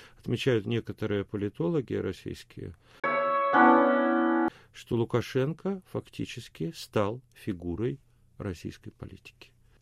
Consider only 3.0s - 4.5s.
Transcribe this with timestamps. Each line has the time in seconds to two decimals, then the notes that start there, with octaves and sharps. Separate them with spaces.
3.04 C#5 E5
3.53 B3 C#4 D4 E4